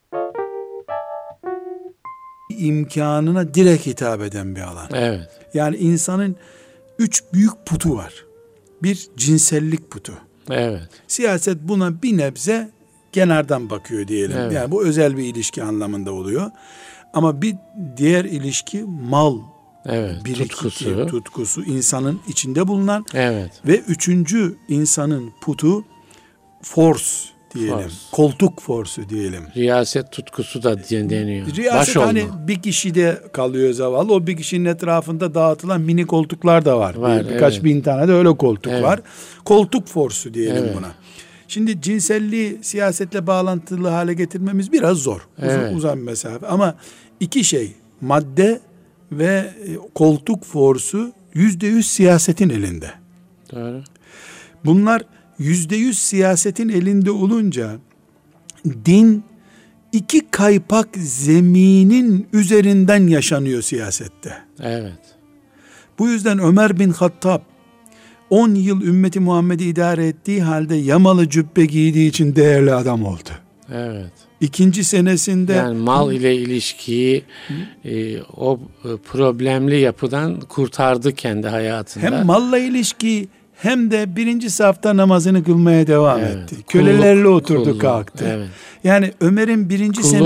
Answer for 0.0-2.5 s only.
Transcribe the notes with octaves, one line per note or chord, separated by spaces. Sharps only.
F4 A4 C#5 D#5 F5
G4 A#4
D5 E5 G#5 A5
F4 F#4
C6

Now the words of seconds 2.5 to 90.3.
imkanına direkt hitap eden bir alan. Evet. Yani insanın üç büyük putu var. Bir cinsellik putu. Evet. Siyaset buna bir nebze kenardan bakıyor diyelim. Evet. Yani bu özel bir ilişki anlamında oluyor. Ama bir diğer ilişki mal Evet. birikiki, Tutkusu. tutkusu insanın içinde bulunan Evet. ve üçüncü insanın putu force diyelim. Force. Koltuk forsu diyelim. Riyaset tutkusu da deniyor. Riyaset Baş hani olma. bir kişide kalıyor zavallı. O bir kişinin etrafında dağıtılan mini koltuklar da var. Var, Bir- birkaç evet. bin tane de öyle koltuk Evet. var. Koltuk forsu diyelim Evet. buna. Şimdi cinselliği siyasetle bağlantılı hale getirmemiz biraz zor. Uzun, Evet. bir mesafe. Ama iki şey madde ve e, koltuk forsu yüzde yüz siyasetin elinde. Doğru. Bunlar yüzde yüz siyasetin elinde olunca din iki kaypak zeminin üzerinden yaşanıyor siyasette. Evet. Bu yüzden Ömer bin Hattab 10 yıl ümmeti Muhammed'i idare ettiği halde yamalı cübbe giydiği için değerli adam oldu. Evet. İkinci senesinde Yani mal ile ilişkiyi e, o e, problemli yapıdan kurtardı kendi hayatında. hem malla ilişki hem de birinci safta namazını kılmaya devam Evet. etti. Kölelerle Kulluk- oturdu kulluk. kalktı. Evet. Yani Ömer'in birinci Kulluğunu